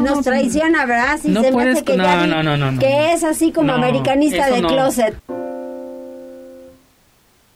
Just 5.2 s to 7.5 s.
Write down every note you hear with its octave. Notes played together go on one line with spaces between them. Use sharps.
C4 D4 F4